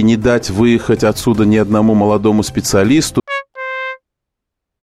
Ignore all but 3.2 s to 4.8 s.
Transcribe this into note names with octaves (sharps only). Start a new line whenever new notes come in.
C#5
C5